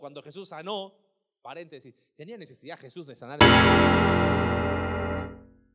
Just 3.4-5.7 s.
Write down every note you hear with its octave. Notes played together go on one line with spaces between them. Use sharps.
F1 A#1 G#6 C#7 F#7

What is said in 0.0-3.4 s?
cuando Jesús sanó, paréntesis, ¿tenía necesidad Jesús de sanar